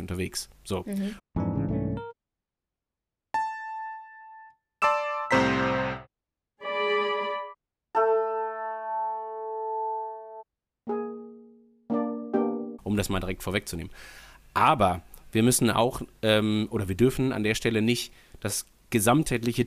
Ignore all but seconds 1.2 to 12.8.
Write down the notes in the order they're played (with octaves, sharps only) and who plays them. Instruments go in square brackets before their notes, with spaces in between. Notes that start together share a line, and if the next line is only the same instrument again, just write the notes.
[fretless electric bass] F2 [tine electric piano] G#2 E3 D4
[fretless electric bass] A1 C#3
C2 A3 C#4
[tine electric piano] A#4
[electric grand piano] A5
D5 A5 C6 D6 E6 E7
C2 A2 C3 C5 A#5 B6
[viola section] G#4 D5 B5
[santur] A3 A4
[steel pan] A#3 G#4
A#3 D4 D5
A#3 B3 D4 G4 G5